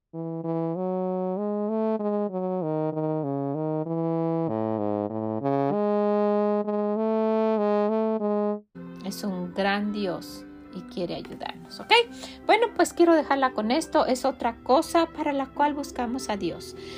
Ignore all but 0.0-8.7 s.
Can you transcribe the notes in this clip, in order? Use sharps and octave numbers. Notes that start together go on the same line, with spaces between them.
E3
E3
F#3
G#3
A3
G#3
F#3
D#3
D#3
C#3
D#3
E3
A2
G#2
A2
C#3
G#3
G#3
A3
G#3
A3
G#3